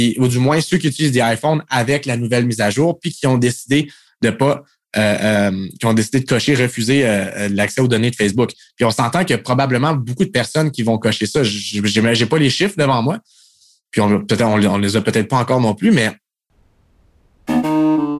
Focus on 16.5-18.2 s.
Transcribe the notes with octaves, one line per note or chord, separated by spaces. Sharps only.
D#2 B3
D#3 D#4
D3